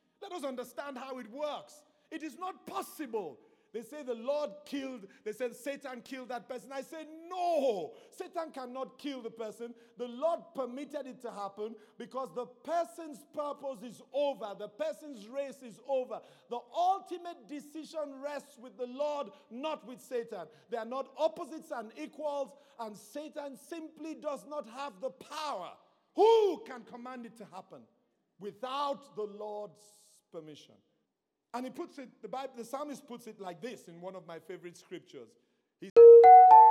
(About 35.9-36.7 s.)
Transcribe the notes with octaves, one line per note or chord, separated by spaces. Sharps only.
A#4
F#5
A5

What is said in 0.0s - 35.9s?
Let us understand how it works. It is not possible. They say the Lord killed, they said Satan killed that person. I say, no, Satan cannot kill the person. The Lord permitted it to happen because the person's purpose is over, the person's race is over. The ultimate decision rests with the Lord, not with Satan. They are not opposites and equals, and Satan simply does not have the power. Who can command it to happen without the Lord's permission? And he puts it, the Bible, the psalmist puts it like this in one of my favorite scriptures. He